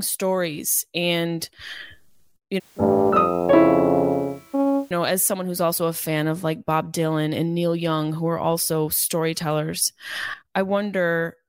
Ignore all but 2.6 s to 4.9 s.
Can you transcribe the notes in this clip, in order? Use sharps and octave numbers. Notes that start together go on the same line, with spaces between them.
A1 G2 G3
F2 D#6 E6
C#3 E4 C#5
C#4